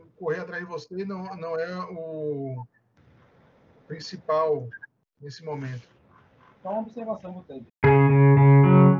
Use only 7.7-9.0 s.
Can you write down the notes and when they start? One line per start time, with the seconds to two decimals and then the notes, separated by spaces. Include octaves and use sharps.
7.84 C#3 G#4
8.10 C#3
8.37 C#3
8.64 F#3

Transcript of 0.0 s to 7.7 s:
correr atrás de você não, não é o principal nesse momento. Só uma observação, Botelho.